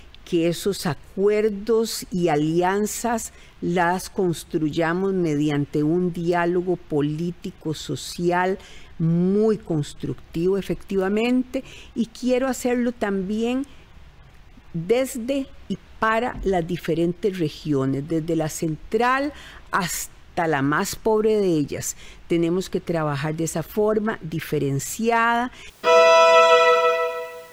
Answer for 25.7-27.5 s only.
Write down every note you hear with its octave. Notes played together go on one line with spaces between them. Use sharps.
B4 E5